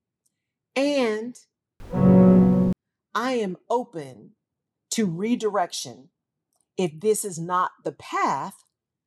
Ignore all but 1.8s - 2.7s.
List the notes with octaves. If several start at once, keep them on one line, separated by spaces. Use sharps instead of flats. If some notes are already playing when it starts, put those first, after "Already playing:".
A#1 C#3 F#3 B3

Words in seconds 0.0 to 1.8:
And